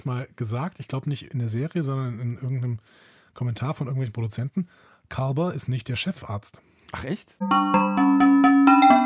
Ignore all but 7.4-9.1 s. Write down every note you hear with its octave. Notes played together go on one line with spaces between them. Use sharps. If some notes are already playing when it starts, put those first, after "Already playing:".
Already playing: G3
D4 C#6
G3 B5
C#4
C#4
C#4
D4 B5
G5
B3